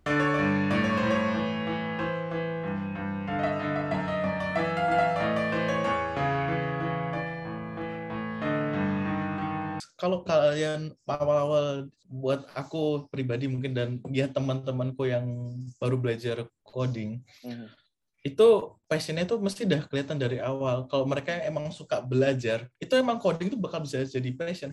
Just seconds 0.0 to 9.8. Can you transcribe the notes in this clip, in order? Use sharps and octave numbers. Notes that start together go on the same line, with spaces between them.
D3 D5
C#5
G2 D5
A2 D5
C#5
C5
A2
C#5
E3
E3
E3 C5
E3
G2
G2
D3 F5
D#5
E5
D3 D#5
E5
F#2 E5
D#5
F#2 D5
D5
E3 E5
F5
E3 F5
E5
D5
A2 D#5
D5
E3 C5
C#5
E2 C#5
C#3
E3
E3
E3 D5
A2
E3
A2
D3 D#5
G2
D#3
D#3